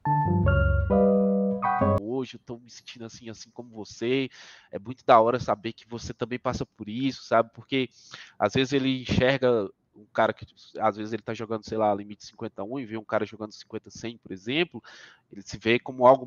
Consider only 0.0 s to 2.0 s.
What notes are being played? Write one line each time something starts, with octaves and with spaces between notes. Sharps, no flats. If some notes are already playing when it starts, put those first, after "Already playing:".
D3 A5
G2 F3
C#2 F#2 C#5 F6
G3 B4 D5 D#5 F5
F#5 G5 B5 C#6 D#6
G2 G#3 C4 C#5 D#5 C#6